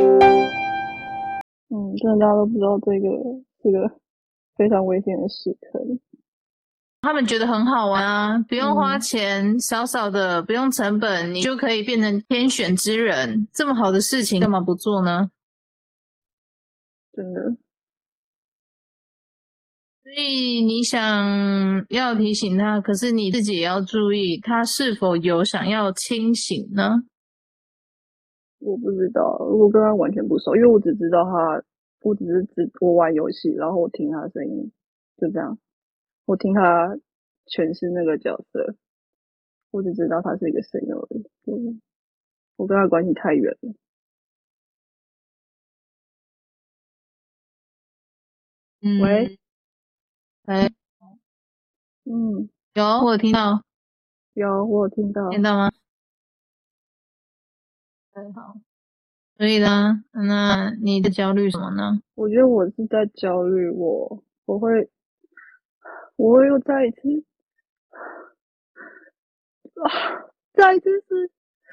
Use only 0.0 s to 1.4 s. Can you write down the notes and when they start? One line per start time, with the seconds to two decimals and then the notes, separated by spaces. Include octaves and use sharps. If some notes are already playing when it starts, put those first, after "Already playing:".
Already playing: G3 C4 G4 C5
0.21 G5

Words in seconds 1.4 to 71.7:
嗯，真的大家都不知道这个这个非常危险的时刻。他们觉得很好玩啊，不用花钱，少少的不用成本，你就可以变成天选之人。这么好的事情，干嘛不做呢？真的，所以你想要提醒他，可是你自己也要注意，他是否有想要清醒呢？我不知道，我跟他完全不熟，因为我只知道他，我只是只我玩游戏，然后我听他的声音，就这样，我听他诠释那个角色，我只知道他是一个声优而已，我跟他关系太远了。喂，喂，嗯，有我有听到，有我有听到，听到吗？很好，所以呢，那你的焦虑什么呢？我觉得我是在焦虑，我我会，我会又再一次，啊，再一次是，